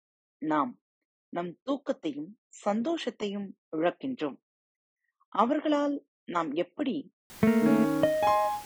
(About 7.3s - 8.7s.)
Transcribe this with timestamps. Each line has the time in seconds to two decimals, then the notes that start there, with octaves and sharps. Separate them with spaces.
7.43 A3 A#3
7.62 D#3 C#4
8.03 D#5
8.23 G#5 C6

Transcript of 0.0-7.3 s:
நாம் நம் தூக்கத்தையும் சந்தோஷத்தையும் இழக்கின்றோம். அவர்களால் நாம் எப்படி